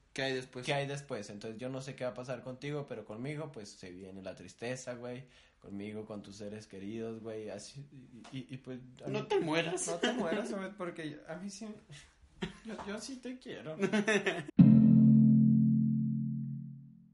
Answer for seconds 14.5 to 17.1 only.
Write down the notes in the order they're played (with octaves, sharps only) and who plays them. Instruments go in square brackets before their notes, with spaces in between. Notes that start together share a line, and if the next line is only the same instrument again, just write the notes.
[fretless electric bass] C#3 F3 A3 C4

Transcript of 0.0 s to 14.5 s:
¿Qué hay después? ¿Qué hay después? Entonces yo no sé qué va a pasar contigo, pero conmigo pues se viene la tristeza, güey. Conmigo, con tus seres queridos, güey. Así, y, y, y, pues... No mí- te mueras. No te mueras, güey, porque a mí sí... Yo, yo sí te quiero.